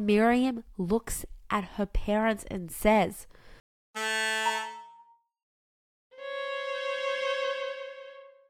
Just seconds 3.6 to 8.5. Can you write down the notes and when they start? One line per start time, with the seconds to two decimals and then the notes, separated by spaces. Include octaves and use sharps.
3.96 A3 A4
4.46 A#5
6.16 C5 C#5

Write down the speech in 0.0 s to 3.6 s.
Miriam looks at her parents and says,